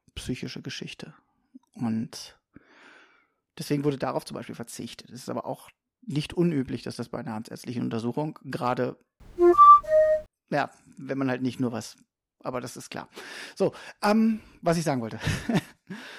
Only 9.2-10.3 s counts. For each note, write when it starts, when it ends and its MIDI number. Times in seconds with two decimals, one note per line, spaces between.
9.38 9.50 65
9.54 9.75 86
9.85 10.14 75